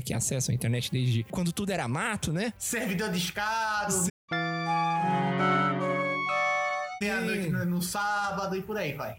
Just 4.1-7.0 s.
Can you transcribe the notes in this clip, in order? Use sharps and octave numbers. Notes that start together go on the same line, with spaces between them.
E3 F5 D6 A6
G#5
C#3 F#3
D4 F#4 F#5 E6
C#5 C#6
D5 F#5 D#6 E6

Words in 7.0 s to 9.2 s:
meia-noite no, no sábado e por aí vai.